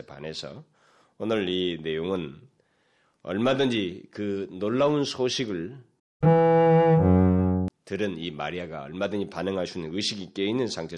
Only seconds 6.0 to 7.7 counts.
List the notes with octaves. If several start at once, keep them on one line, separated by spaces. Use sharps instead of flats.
E3
F#2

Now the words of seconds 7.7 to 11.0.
들은 이 마리아가 얼마든지 반응할 수 있는 의식이 깨 있는 상태